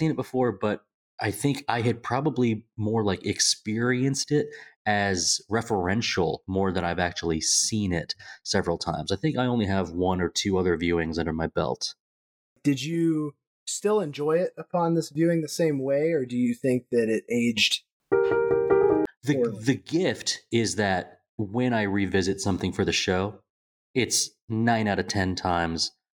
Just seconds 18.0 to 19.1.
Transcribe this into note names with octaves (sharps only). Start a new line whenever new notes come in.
G4 A#4
G4 A#4
G4 A#4
G4 A#4
G#4
D#4 G4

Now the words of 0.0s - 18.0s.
seen it before, but I think I had probably more like experienced it as referential more than I've actually seen it several times. I think I only have one or two other viewings under my belt. Did you still enjoy it upon this viewing the same way, or do you think that it aged?